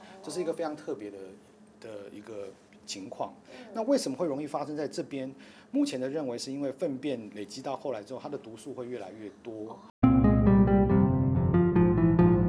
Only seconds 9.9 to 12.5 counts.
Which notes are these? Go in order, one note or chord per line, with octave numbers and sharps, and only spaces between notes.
C2 A#2 C4
G#3
C2 A#2 G3
G3
G1 F2 C3 G3
G1 F2 C3
F3
A#1 G#2 F3
E3
A#1 G#2 F3